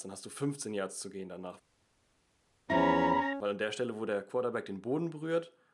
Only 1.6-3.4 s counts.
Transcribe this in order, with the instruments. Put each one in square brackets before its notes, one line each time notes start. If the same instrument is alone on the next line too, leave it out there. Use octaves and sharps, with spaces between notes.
[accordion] E2 B5 [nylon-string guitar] F3 E4 [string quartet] C#4 [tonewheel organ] A#5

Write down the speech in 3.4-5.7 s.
Weil an der Stelle, wo der Quarterback den Boden berührt,